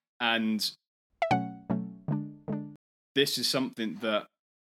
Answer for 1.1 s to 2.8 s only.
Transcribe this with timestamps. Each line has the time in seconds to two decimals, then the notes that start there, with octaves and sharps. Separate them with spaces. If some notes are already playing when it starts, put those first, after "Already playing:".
1.22 E5
1.31 B2 F#3 A3 C#4 F#5
1.70 B2 F#3 A3 C#4
2.08 D3 G#3 D4
2.48 D3 G#3 D4